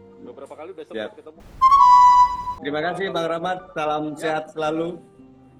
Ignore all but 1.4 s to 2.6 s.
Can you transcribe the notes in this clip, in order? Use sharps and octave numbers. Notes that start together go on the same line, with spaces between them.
C6
C#6
B5